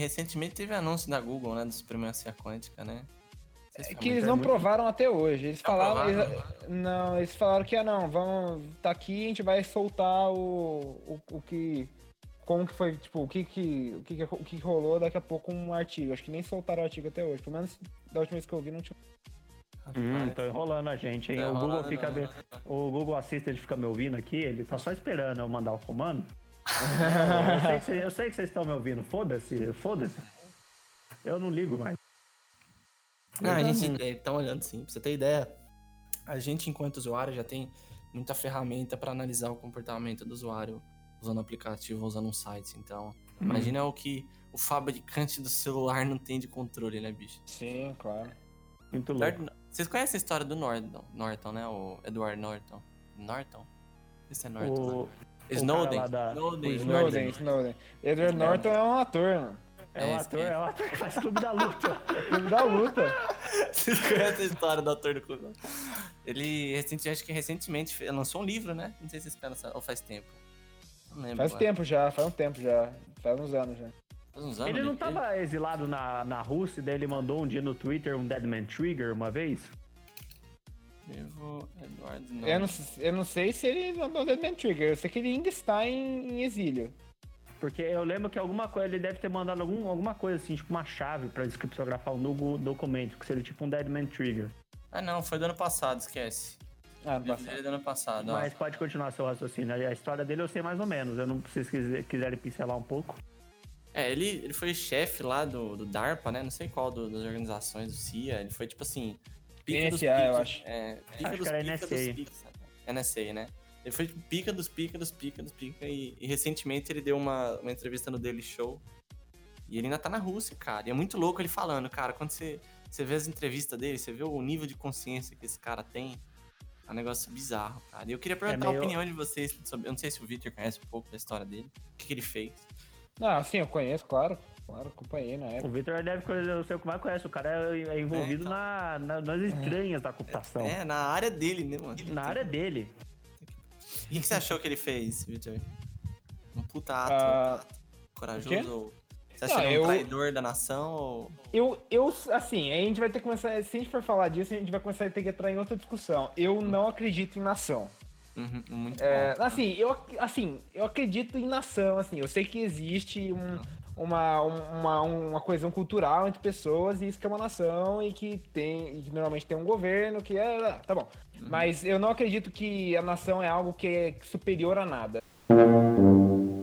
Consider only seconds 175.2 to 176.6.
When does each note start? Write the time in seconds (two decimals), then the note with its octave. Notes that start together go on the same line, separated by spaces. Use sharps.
175.50 A#2
175.97 G2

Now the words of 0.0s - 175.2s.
E recentemente teve anúncio da Google, né, de supremacia quântica, né? É que eles não provaram até hoje. Eles falaram. Eles, não, eles falaram que ah, não, vamos. Tá aqui, a gente vai soltar o, o, o que. Como que foi, tipo, o que que, o que, o que rolou daqui a pouco um artigo. Acho que nem soltaram o artigo até hoje. Pelo menos da última vez que eu vi não tinha. Hum, tô enrolando a gente, hein? Tá o Google enrolando, fica não. me- O Google Assistant fica me ouvindo aqui, ele tá só esperando eu mandar o comando. eu, sei que cê- eu sei que vocês estão me ouvindo, foda-se, foda-se. Eu não ligo mais. Não, a gente estão olhando sim, pra você ter ideia. A gente, enquanto usuário, já tem muita ferramenta para analisar o comportamento do usuário usando o aplicativo, usando um site. Então, imagina o que o fabricante do celular não tem de controle, né, bicho? Sim, claro. Muito louco. Vocês conhecem a história do Norton, Norton, né? O Edward Norton. Norton? Esse é Norton. O, né? Snowden. cara lá da- Snowden. o Snowden, Snowden. Edward Norton é um ator, mano. É o É, ator, sim. é o ator que faz clube da luta. Filme da luta. Vocês conhecem a história do ator do clube? Ele, recentemente, acho que recentemente lançou um livro, né? Não sei se vocês esperam essa- ou faz tempo. Não lembro. Faz agora. tempo já, faz um tempo já. Faz uns anos já. Faz uns anos. Ele não tava exilado na, na Rússia, daí ele mandou um dia no Twitter um Deadman Trigger uma vez? Eduardo não. Eu não, eu não sei se ele mandou Deadman Trigger. Eu sei que ele ainda está em, em exílio. Porque eu lembro que alguma coisa, ele deve ter mandado algum, alguma coisa assim, tipo uma chave pra descriptografar um do- documento, que seria tipo um Deadman Trigger. Ah, não, foi do ano passado, esquece. Ah, não Livro passa. dele é do ano passado, ó. Mas pode continuar seu raciocínio. A história dele eu sei mais ou menos. Eu não se vocês quiser- quiserem pincelar um pouco. É, ele, ele foi chefe lá do, do DARPA, né? Não sei qual do- das organizações do CIA. Ele foi tipo assim. pica dos NSA, eu acho. É, pica Acho dos que era pica NSA. dos pica. NSA, né? Ele foi tipo, pica dos pica dos pica dos pica. E, e recentemente ele deu uma, uma entrevista no Daily Show. E ele ainda tá na Rússia, cara. E é muito louco ele falando, cara. Quando você, você vê as entrevistas dele, você vê o nível de consciência que esse cara tem. É um negócio bizarro, cara. E eu queria perguntar meio- a opinião de vocês sobre. Eu não sei se o Victor conhece um pouco da história dele. O que, que ele fez. Não, sim, eu conheço, claro. Claro, acompanhei na O época. Victor deve conhecer, eu sei o que mais conhece. O cara é, é envolvido É, então. na, na- nas estranhas da computação. É, na área dele, né, mano? Na área dele. O que, você achou que ele fez, Victor? Um puta ato, Ah, corajoso? Ou... Você acha Não, ele um eu- traidor da nação? Ou... Eu, eu, assim, a gente vai ter que começar. Se a gente for falar disso, a gente vai começar a ter que entrar em outra discussão. Eu não acredito em nação. Uhum, muito É, bom. assim, eu, assim, eu acredito em nação, assim, eu sei que existe um- uma, uma, uma coesão cultural entre pessoas e isso que é uma nação e que tem, e que normalmente tem um governo que é, tá bom. Mas eu não acredito que a nação é algo que é superior a nada.